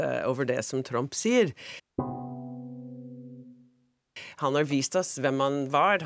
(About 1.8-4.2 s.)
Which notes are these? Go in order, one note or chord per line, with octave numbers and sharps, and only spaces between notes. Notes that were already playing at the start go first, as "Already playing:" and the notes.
C3 B3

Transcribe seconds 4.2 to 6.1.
Han har vist oss hvem han var.